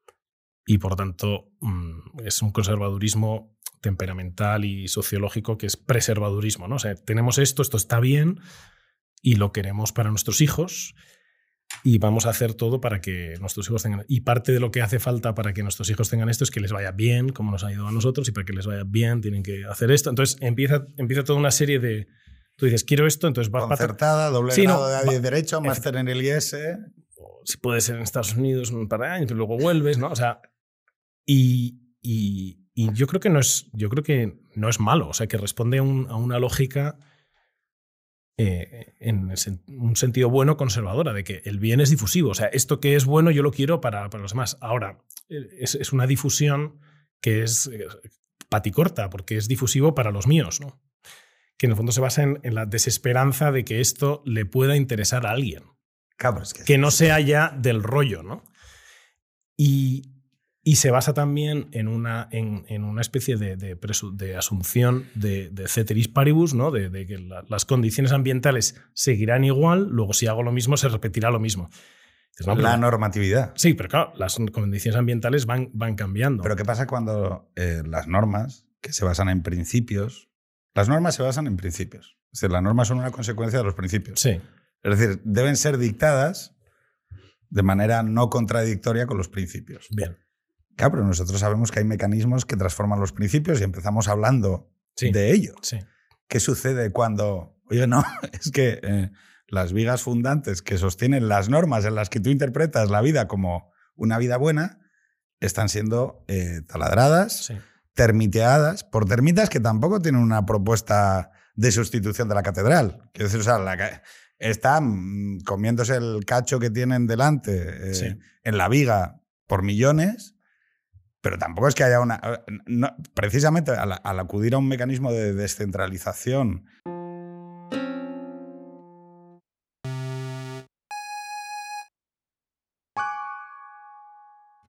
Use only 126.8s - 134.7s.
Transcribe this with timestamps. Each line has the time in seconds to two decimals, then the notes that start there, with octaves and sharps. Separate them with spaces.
126.86 F3
127.72 C4 C#4
129.85 C3
130.91 G#5
132.97 G#5 C#6 D6 F#6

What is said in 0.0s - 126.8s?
Y por tanto mm, es un conservadurismo temperamental y sociológico que es preservadurismo. ¿no? O tenemos esto, esto está bien y lo queremos para nuestros hijos y vamos a hacer todo para que nuestros hijos tengan. Y parte de lo que hace falta para que nuestros hijos tengan esto es que les vaya bien, como nos ha ido a nosotros, y para que les vaya bien tienen que hacer esto. Entonces empieza, empieza toda una serie de, Tú dices, quiero esto, entonces vas Concertada, doble sí, grado de derecho, máster en el IS. Si puede ser en Estados Unidos un par de años, pero luego vuelves, ¿no? O sea, y, y, y, yo creo que no es, yo creo que no es malo, o sea, que responde a, un, a una lógica eh, en un sentido bueno conservadora, de que el bien es difusivo. O sea, esto que es bueno yo lo quiero para, para los demás. Ahora, es, es una difusión que es eh, paticorta, porque es difusivo para los míos, ¿no? que en el fondo se basa en, la desesperanza de que esto le pueda interesar a alguien. que, no sea ya del rollo, ¿no? Y, se basa también en una, en, una especie de, de, asunción de, ceteris paribus, ¿no? de, que las condiciones ambientales seguirán igual, luego si hago lo mismo se repetirá lo mismo. la normatividad. Sí, pero claro, las condiciones ambientales van, van cambiando. Pero ¿qué pasa cuando eh, las normas, que se basan en principios, las normas se basan en principios. Es decir, las normas son una consecuencia de los principios. Sí. Es decir, deben ser dictadas de manera no contradictoria con los principios. Bien. Claro, pero nosotros sabemos que hay mecanismos que transforman los principios y empezamos hablando de ello. Sí. ¿Qué sucede cuando, oye, no, es que eh, las vigas fundantes que sostienen las normas en las que tú interpretas la vida como una vida buena están siendo eh, taladradas? Sí termiteadas por termitas que tampoco tienen una propuesta de sustitución de la catedral. Quiero decir, o sea, la, están comiéndose el cacho que tienen delante eh, en la viga por millones, pero tampoco es que haya una... precisamente al, acudir a un mecanismo de descentralización,